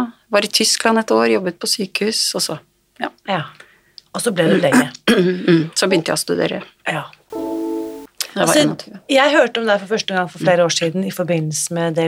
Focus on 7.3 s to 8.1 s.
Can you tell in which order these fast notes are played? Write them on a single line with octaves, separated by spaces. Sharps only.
A4 E4 C#4